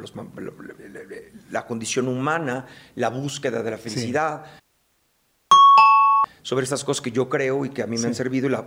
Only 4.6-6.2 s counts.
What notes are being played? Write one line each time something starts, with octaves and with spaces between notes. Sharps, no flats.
C#6
A5